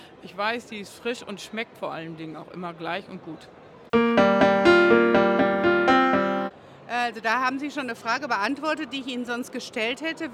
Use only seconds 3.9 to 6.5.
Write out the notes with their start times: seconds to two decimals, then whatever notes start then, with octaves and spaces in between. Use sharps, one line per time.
3.93 A#3
4.17 G3
4.41 G3
4.65 F4
4.90 A#3
5.14 G3
5.39 G3
5.64 F4
5.88 C4
6.13 G3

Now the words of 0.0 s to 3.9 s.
Ich weiß, die ist frisch und schmeckt vor allen Dingen auch immer gleich und gut.